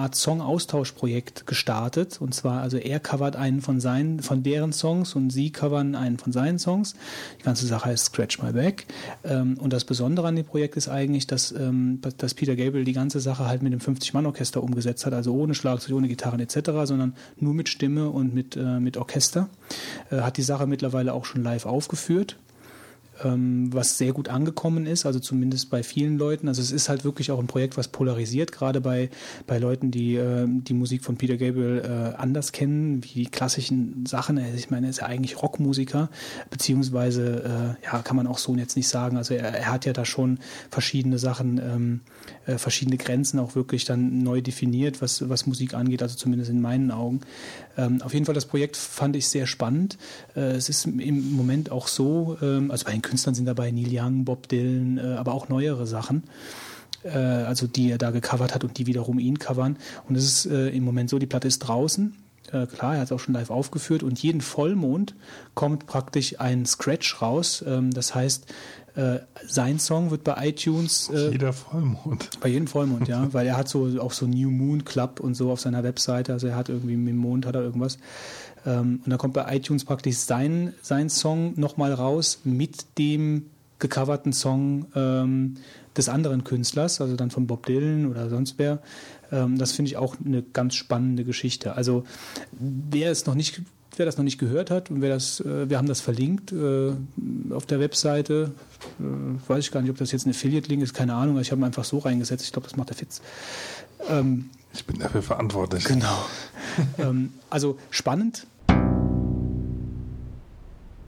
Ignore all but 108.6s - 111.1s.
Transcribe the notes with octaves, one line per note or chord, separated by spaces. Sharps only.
B1 G2 C3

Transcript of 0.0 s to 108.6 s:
Art Song-Austauschprojekt gestartet. Und zwar, also er covert einen von seinen, von deren Songs und sie covern einen von seinen Songs. Die ganze Sache heißt Scratch My Back. Ähm, und das Besondere an dem Projekt ist eigentlich, dass, ähm, dass Peter Gabriel die ganze Sache halt mit dem 50-Mann-Orchester umgesetzt hat, also ohne Schlagzeug, ohne Gitarren etc., sondern nur mit Stimme und mit, äh, mit Orchester. Äh, hat die Sache mittlerweile auch schon live aufgeführt was sehr gut angekommen ist, also zumindest bei vielen Leuten. Also es ist halt wirklich auch ein Projekt, was polarisiert, gerade bei, bei Leuten, die äh, die Musik von Peter Gabriel äh, anders kennen, wie die klassischen Sachen. Also Ich meine, er ist ja eigentlich Rockmusiker, beziehungsweise, äh, ja, kann man auch so jetzt nicht sagen. Also er, er hat ja da schon verschiedene Sachen, ähm, äh, verschiedene Grenzen auch wirklich dann neu definiert, was, was Musik angeht, also zumindest in meinen Augen. Ähm, auf jeden Fall, das Projekt fand ich sehr spannend. Äh, es ist im Moment auch so, ähm, also bei den Künstlern sind dabei Neil Young, Bob Dylan, äh, aber auch neuere Sachen, äh, also die er da gecovert hat und die wiederum ihn covern. Und es ist äh, im Moment so, die Platte ist draußen. Äh, klar, er hat es auch schon live aufgeführt und jeden Vollmond kommt praktisch ein Scratch raus. Ähm, das heißt, äh, sein Song wird bei iTunes äh, jeder Vollmond. bei jedem Vollmond, ja, weil er hat so auch so New Moon Club und so auf seiner Webseite, also er hat irgendwie mit dem Mond hat er irgendwas. Ähm, und dann kommt bei iTunes praktisch sein, sein Song nochmal raus mit dem gecoverten Song ähm, des anderen Künstlers, also dann von Bob Dylan oder sonst wer. Ähm, das finde ich auch eine ganz spannende Geschichte. Also wer es noch nicht wer das noch nicht gehört hat und wer das, äh, wir haben das verlinkt äh, auf der Webseite, äh, weiß ich gar nicht, ob das jetzt ein Affiliate-Link ist, keine Ahnung, aber ich habe ihn einfach so reingesetzt, ich glaube, das macht der Fitz. Ähm, Ich bin dafür verantwortlich. Genau. ähm, also spannend.